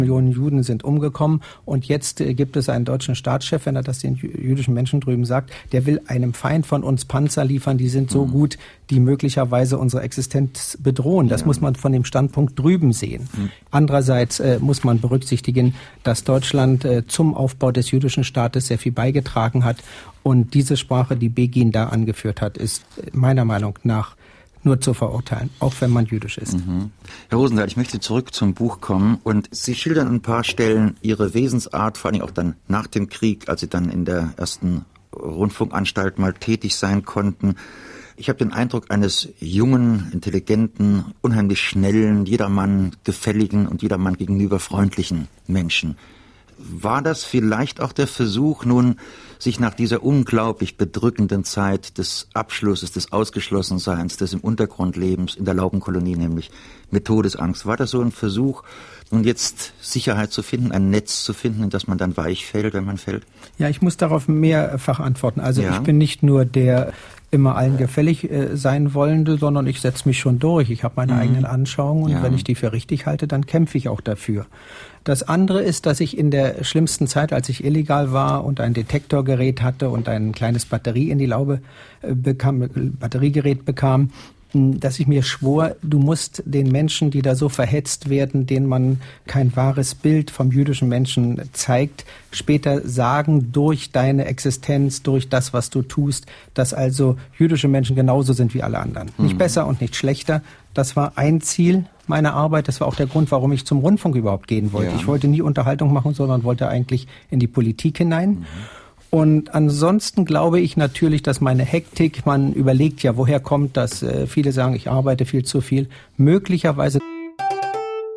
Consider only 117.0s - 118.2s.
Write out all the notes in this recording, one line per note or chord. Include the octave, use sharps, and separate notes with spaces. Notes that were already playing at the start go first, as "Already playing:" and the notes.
Already playing: E4
G4
G4
G4
A4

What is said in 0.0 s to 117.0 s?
Millionen Juden sind umgekommen und jetzt äh, gibt es einen deutschen Staatschef, wenn er das den jüdischen Menschen drüben sagt, der will einem Feind von uns Panzer liefern, die sind so hm. gut, die möglicherweise unsere Existenz bedrohen. Das ja. muss man von dem Standpunkt drüben sehen. Hm. Andererseits äh, muss man berücksichtigen, dass Deutschland äh, zum Aufbau des jüdischen Staates sehr viel beigetragen hat. Und diese Sprache, die Begin da angeführt hat, ist meiner Meinung nach nur zu verurteilen, auch wenn man jüdisch ist. Mhm. Herr Rosenthal, ich möchte zurück zum Buch kommen und Sie schildern an ein paar Stellen Ihre Wesensart, vor allem auch dann nach dem Krieg, als Sie dann in der ersten Rundfunkanstalt mal tätig sein konnten. Ich habe den Eindruck eines jungen, intelligenten, unheimlich schnellen, jedermann gefälligen und jedermann gegenüber freundlichen Menschen. War das vielleicht auch der Versuch, nun sich nach dieser unglaublich bedrückenden Zeit des Abschlusses, des Ausgeschlossenseins, des im Untergrund Lebens in der Laubenkolonie, nämlich mit Todesangst, war das so ein Versuch, nun jetzt Sicherheit zu finden, ein Netz zu finden, in das man dann weich fällt, wenn man fällt? Ja, ich muss darauf mehrfach antworten. Also ja. ich bin nicht nur der immer allen gefällig äh, sein wollende, sondern ich setze mich schon durch. Ich habe meine mhm. eigenen Anschauungen und ja. wenn ich die für richtig halte, dann kämpfe ich auch dafür. Das andere ist, dass ich in der schlimmsten Zeit, als ich illegal war und ein Detektorgerät hatte und ein kleines Batterie in die Laube äh, bekam, Batteriegerät bekam, dass ich mir schwor, du musst den Menschen, die da so verhetzt werden, denen man kein wahres Bild vom jüdischen Menschen zeigt, später sagen durch deine Existenz, durch das, was du tust, dass also jüdische Menschen genauso sind wie alle anderen. Mhm. Nicht besser und nicht schlechter. Das war ein Ziel meiner Arbeit. Das war auch der Grund, warum ich zum Rundfunk überhaupt gehen wollte. Ja. Ich wollte nie Unterhaltung machen, sondern wollte eigentlich in die Politik hinein. Mhm. Und ansonsten glaube ich natürlich, dass meine Hektik, man überlegt ja, woher kommt das? Äh, viele sagen, ich arbeite viel zu viel. Möglicherweise